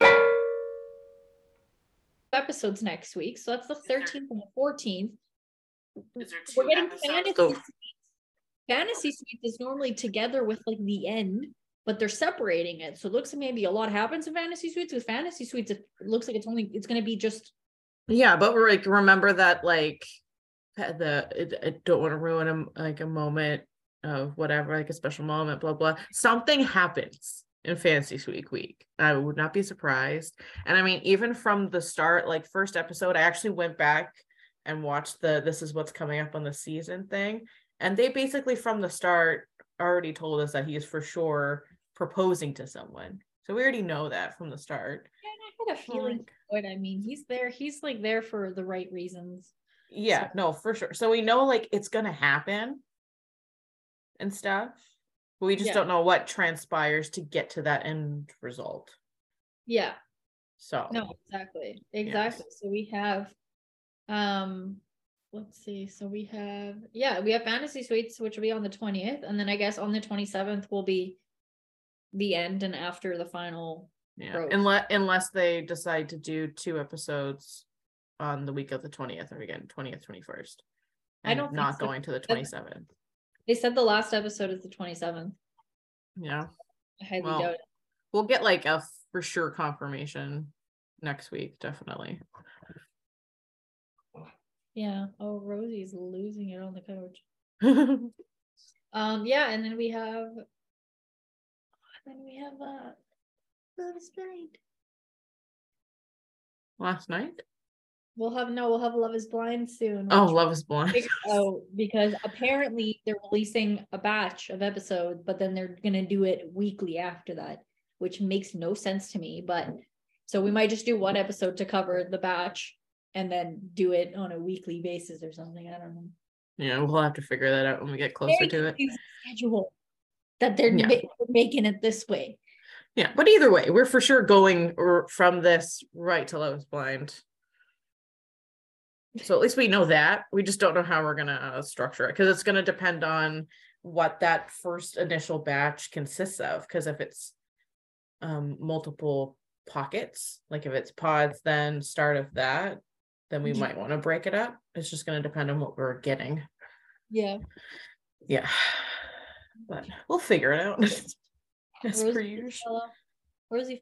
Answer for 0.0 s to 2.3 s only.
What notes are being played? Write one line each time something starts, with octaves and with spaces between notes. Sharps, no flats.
A#4 C#5 D5 G5 B5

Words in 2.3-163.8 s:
episodes next week. So that's the 13th and the 14th. Is there We're getting episodes? fantasy suites. Fantasy suites is normally together with like the end, but they're separating it. So it looks like maybe a lot happens in fantasy suites. With fantasy suites, it looks like it's only it's gonna be just Yeah, but we're like remember that like the I don't want to ruin a like a moment of whatever, like a special moment, blah blah. Something happens in Fantasy Suite week. I would not be surprised. And I mean, even from the start, like first episode, I actually went back and watched the this is what's coming up on the season thing. And they basically from the start already told us that he is for sure proposing to someone. So we already know that from the start. Yeah, I had a feeling what I mean. He's there, he's like there for the right reasons. Yeah, so. no, for sure. So we know like it's gonna happen and stuff. But we just yeah. don't know what transpires to get to that end result. Yeah. So no, exactly. Exactly. Yes. So we have um let's see. So we have yeah, we have fantasy suites, which will be on the 20th. And then I guess on the 27th will be the end and after the final yeah unless unless they decide to do two episodes on the week of the 20th or again 20th 21st i don't not so. going to the 27th they said the last episode is the 27th yeah I highly well, doubt it. we'll get like a for sure confirmation next week definitely yeah oh rosie's losing it on the couch um yeah and then we have then we have uh Love is Blind. Last night? We'll have no, we'll have Love is Blind soon. Oh, Love is Blind. oh, because apparently they're releasing a batch of episodes, but then they're gonna do it weekly after that, which makes no sense to me. But so we might just do one episode to cover the batch and then do it on a weekly basis or something. I don't know. Yeah, we'll have to figure that out when we get closer Very to it. Schedule that they're yeah. ma- making it this way. Yeah, but either way, we're for sure going from this right to Love is Blind. So at least we know that. We just don't know how we're gonna uh, structure it because it's gonna depend on what that first initial batch consists of. Because if it's um, multiple pockets, like if it's pods, then start of that, then we might want to break it up. It's just gonna depend on what we're getting. Yeah. Yeah but we'll figure it out. As Rosie per usual. Fell off, Rosie